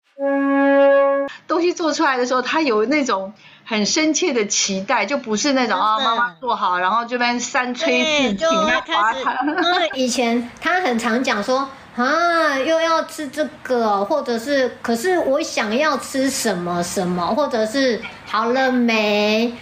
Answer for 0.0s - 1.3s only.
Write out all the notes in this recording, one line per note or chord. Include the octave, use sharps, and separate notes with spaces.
C#4 C#5